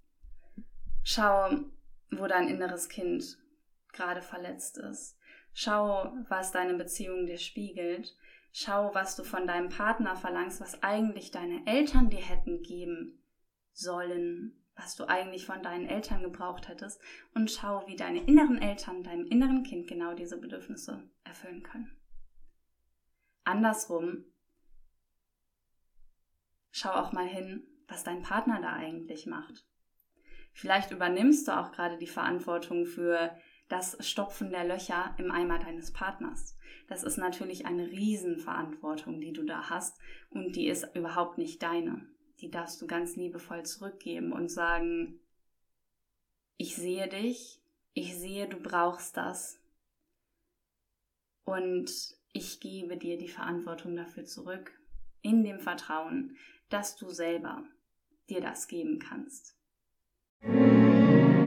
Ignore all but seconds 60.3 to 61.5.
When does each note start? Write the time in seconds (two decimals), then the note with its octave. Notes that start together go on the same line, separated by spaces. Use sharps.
60.46 A#2 F#3 A3 C4 C#4
61.07 C3 D#3 F#3 A#3